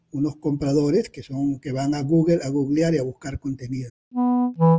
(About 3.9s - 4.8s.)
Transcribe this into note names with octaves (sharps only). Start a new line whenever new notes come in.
B3
E3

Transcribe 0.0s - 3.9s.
unos compradores que son que van a Google a googlear y a buscar contenido.